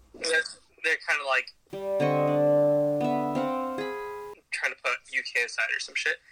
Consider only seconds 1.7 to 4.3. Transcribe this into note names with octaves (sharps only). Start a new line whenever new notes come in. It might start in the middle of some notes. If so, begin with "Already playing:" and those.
G3
D3 C4 D#5 C#6
D4
B3 E5
C4 F5 F#5
G#4 B5